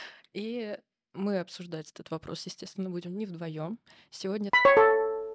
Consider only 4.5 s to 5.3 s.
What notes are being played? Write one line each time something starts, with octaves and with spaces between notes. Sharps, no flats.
B5
C#5
A4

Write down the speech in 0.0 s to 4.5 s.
И мы обсуждать этот вопрос, естественно, будем не вдвоем. Сегодня